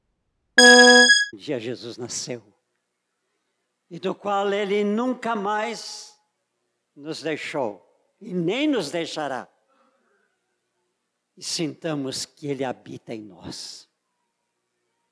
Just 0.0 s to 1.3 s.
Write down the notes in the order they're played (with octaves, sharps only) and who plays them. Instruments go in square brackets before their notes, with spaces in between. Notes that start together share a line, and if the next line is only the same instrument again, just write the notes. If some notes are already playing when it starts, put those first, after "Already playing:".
[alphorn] B3 [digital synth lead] G#6